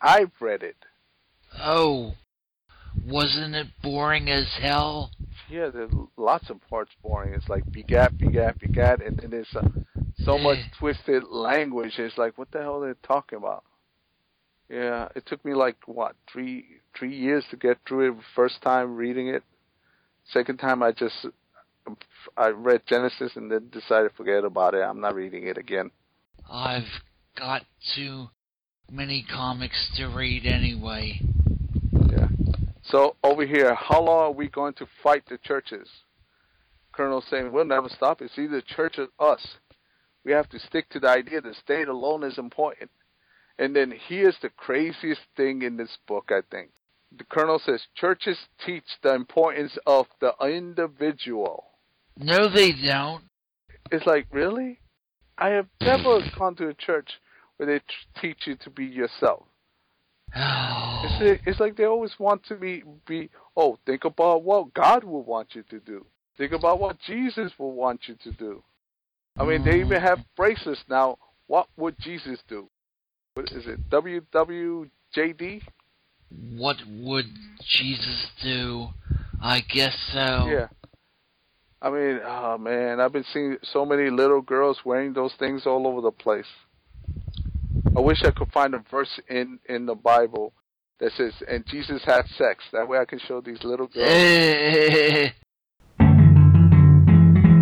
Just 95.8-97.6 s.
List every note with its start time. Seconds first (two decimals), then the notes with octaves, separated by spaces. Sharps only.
96.00 F#2 D3 A3 C#4
96.18 E3 G#3
96.36 D3
96.54 E3
96.72 D3 F#3
97.07 E3 G#3
97.35 F#3
97.44 E3 G#3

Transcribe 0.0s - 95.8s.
I've read it. Oh, wasn't it boring as hell? Yeah, there's lots of parts boring. It's like begat, begat, begat, and then there's uh, so much twisted language. It's like, what the hell are they talking about? Yeah, it took me like what three three years to get through it. First time reading it. Second time, I just I read Genesis and then decided to forget about it. I'm not reading it again. I've got too many comics to read anyway. Yeah. So over here, how long are we going to fight the churches? Colonel saying we'll never stop. It's either church or us. We have to stick to the idea that state alone is important. And then here's the craziest thing in this book, I think. The colonel says churches teach the importance of the individual. No, they don't. It's like, really? I have never gone to a church where they t- teach you to be yourself. It's, it's like they always want to be, be, oh, think about what God will want you to do. Think about what Jesus will want you to do. I mean, they even have bracelets now. What would Jesus do? What is it? WWJD? what would Jesus do? I guess so. Yeah. I mean, oh man, I've been seeing so many little girls wearing those things all over the place. I wish I could find a verse in in the Bible that says, "And Jesus had sex." That way, I can show these little girls.